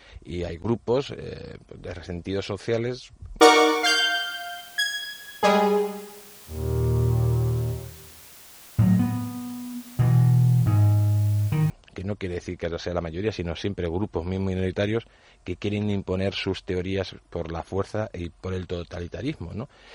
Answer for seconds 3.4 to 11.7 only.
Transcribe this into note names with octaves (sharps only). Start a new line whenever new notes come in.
D#4 A#4 D5 F#5 C#6 D6
F5 G6
G#6
G3 G#3 G#4
D#2 A#2
A2 F#3
B3
B2 E3
G#2
D#3